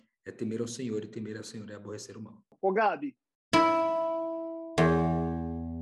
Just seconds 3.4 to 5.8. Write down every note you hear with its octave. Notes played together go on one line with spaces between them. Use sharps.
E4
E2